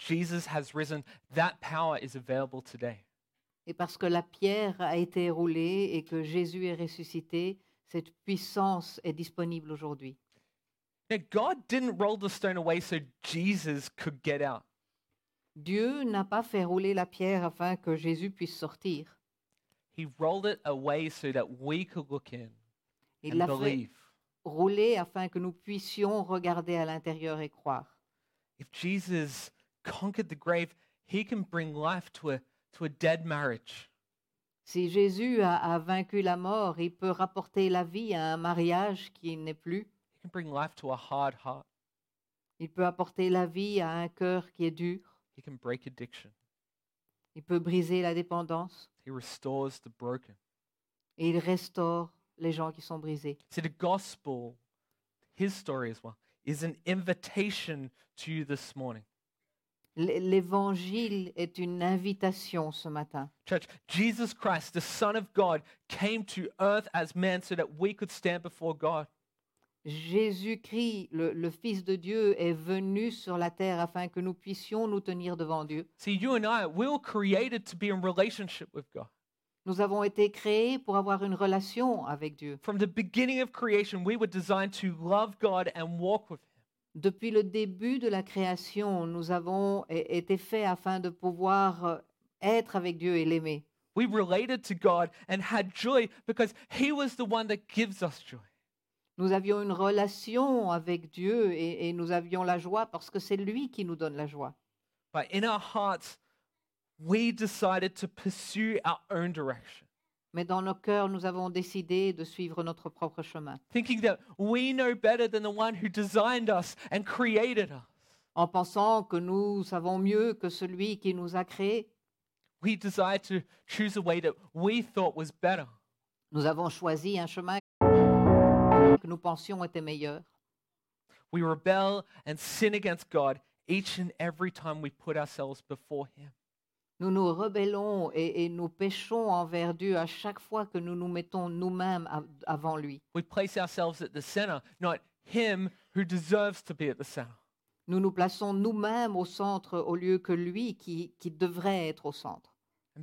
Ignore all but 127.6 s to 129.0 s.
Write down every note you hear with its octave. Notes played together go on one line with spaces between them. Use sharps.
B1 B2 F#3 A4
B1 B2 F#3
C#3 A4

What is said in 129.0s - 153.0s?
que nous pensions était meilleur. We rebel and sin against God each and every time we put ourselves before Him. Nous nous rebellons et, et nous péchons envers Dieu à chaque fois que nous nous mettons nous-mêmes av- avant lui. We place ourselves at the center, not Him who deserves to be at the center. Nous nous plaçons nous-mêmes au centre au lieu que lui qui, qui devrait être au centre. And